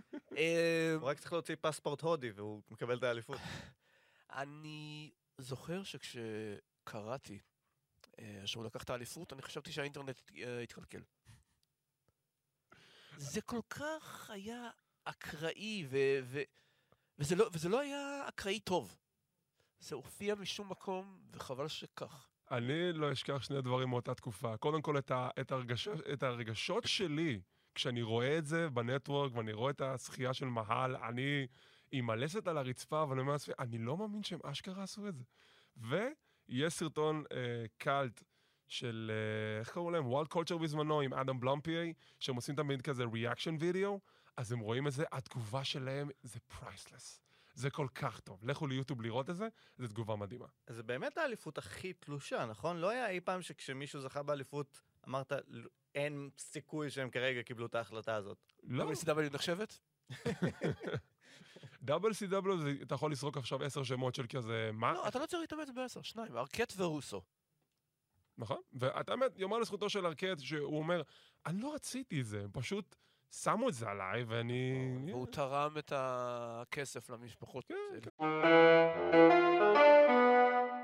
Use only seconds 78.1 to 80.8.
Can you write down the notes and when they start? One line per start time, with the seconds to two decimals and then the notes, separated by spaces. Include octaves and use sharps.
78.20 D#3
78.43 E3
78.93 F2
79.12 E3
79.29 F4
79.59 G#3
79.75 D4
80.08 B3